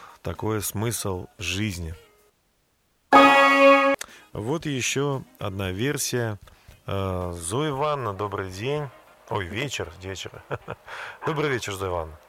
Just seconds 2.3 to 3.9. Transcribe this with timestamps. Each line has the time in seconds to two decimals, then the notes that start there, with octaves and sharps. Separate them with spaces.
3.13 C#4 G#5 C#6 D#6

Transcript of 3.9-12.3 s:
Вот еще одна версия. Э, Зоя Ивановна, добрый день. Ой, вечер, вечер. Добрый вечер, Зоя Ивановна.